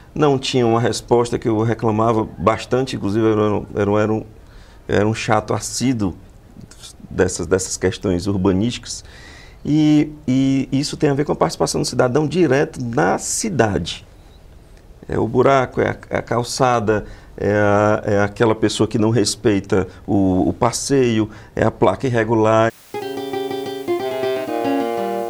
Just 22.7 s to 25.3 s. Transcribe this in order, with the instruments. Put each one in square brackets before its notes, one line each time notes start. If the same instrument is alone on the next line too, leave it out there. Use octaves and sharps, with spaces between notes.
[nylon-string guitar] G#4
[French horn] C#3 [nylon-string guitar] G4
[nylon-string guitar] G4
G4
G4
G4
F4
[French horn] C3 [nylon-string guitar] G4
[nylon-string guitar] G#4
G4
D#4
[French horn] A#2 [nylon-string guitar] D#4
[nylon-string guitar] C#4
A#3
G3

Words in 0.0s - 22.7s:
não tinham uma resposta que eu reclamava bastante, inclusive era, era, era, um, era um chato assíduo dessas, dessas questões urbanísticas. E, e, isso tem a ver com a participação do cidadão direto na cidade. É o buraco, é a, é a calçada, é, a, é, aquela pessoa que não respeita o, o, passeio, é a placa irregular,